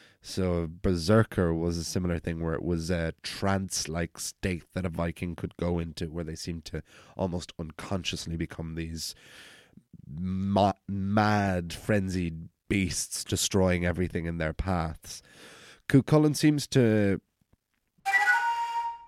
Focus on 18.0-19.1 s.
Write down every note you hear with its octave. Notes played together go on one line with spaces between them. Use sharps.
G5
B6
G#5
F#6
A#5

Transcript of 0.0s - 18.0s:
so Berserker was a similar thing where it was a trance-like state that a Viking could go into, where they seemed to almost unconsciously become these ma- mad, frenzied beasts, destroying everything in their paths. Cuchulainn seems to